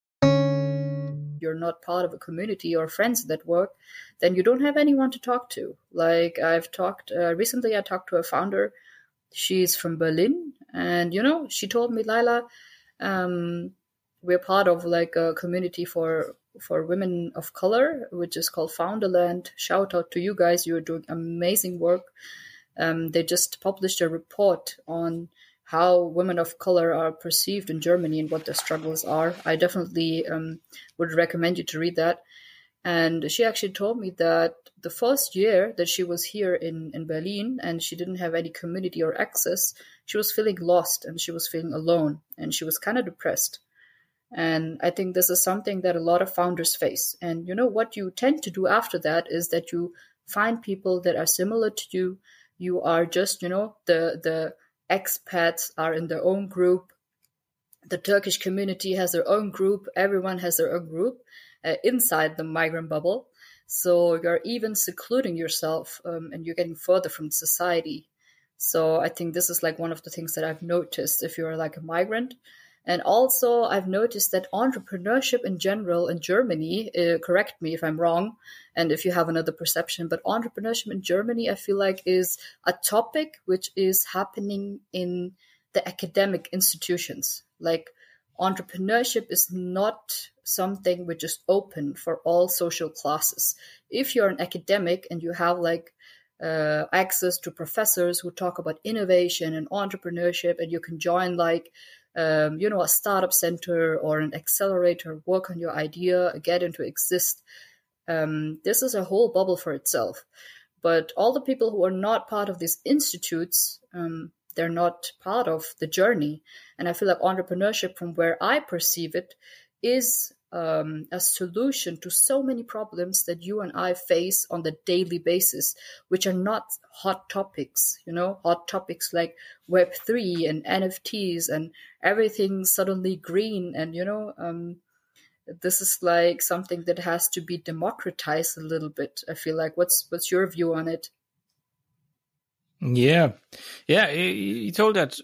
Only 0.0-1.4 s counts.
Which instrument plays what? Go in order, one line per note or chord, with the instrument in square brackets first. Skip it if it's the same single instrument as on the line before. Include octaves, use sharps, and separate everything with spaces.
[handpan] D3 [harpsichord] C#4